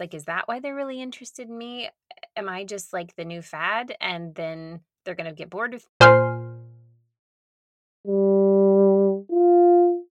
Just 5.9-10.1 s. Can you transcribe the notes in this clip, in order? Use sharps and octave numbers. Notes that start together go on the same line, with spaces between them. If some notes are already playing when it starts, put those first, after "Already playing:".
A#2 C5 G#5 C6 F6 C7
G3
F4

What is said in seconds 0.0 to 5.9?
Like, is that why they're really interested in me? Am I just like the new fad and then they're going to get bored with